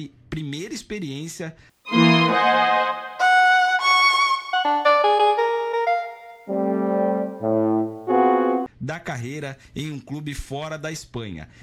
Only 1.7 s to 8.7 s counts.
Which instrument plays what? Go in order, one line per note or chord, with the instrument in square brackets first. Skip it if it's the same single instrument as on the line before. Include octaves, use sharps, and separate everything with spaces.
[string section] E3 A#3 C6 D#6
C5 D#5 F#5 G#5
[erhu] F#5
C#6
[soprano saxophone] F#5
D4
D5
G#4
G#4
A#4
A#4
F5
[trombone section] G3 A3 C4
A2
B3 C4 F4 F#4 G#4 B4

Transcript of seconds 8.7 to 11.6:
da carreira em um clube fora da Espanha.